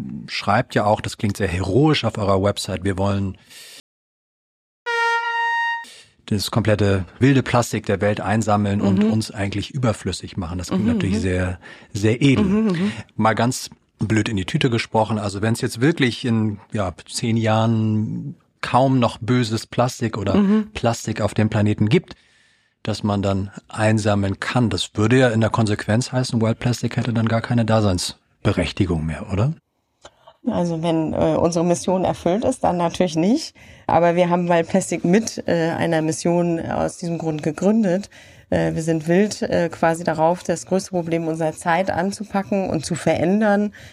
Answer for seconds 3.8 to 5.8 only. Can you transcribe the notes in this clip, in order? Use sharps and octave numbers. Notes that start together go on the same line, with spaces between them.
A#4
A#5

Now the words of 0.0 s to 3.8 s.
schreibt ja auch, das klingt sehr heroisch auf eurer Website, wir wollen